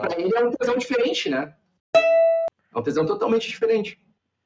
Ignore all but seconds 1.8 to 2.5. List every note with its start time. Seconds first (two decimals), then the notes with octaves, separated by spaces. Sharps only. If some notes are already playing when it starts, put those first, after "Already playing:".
1.95 E5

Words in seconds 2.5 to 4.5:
É um tesão totalmente diferente.